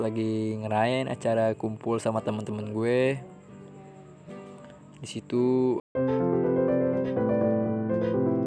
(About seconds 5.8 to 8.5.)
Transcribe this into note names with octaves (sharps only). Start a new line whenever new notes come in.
C3 C5
A4
F3 F4
G4
C3 B4
C5
C3 D5
C5
G3 C5
C5
A2 B4
D5
A2 D5
A2
F3 C5
B4
C3 G4
E4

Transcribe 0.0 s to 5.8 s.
lagi ngerayain acara kumpul sama teman-teman gue. Di situ